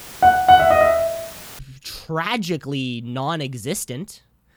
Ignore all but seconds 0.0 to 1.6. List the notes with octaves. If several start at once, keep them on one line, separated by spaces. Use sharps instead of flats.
F#5
F#5
E5
D#5
E5